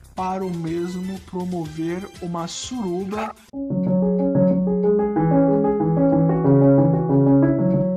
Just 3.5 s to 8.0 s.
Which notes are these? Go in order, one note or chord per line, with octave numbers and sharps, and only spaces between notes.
C#4
F#3
F#3
G#4
C#4
F#3
F#3
G#4
G#3
G#4
E3
C#4
G#3
G#4
E3
C#4
E3
F#4
C#3
C#4
E3
F#4
C#3
C#4
E4
F#3
F#3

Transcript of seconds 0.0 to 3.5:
para o mesmo promover uma suruba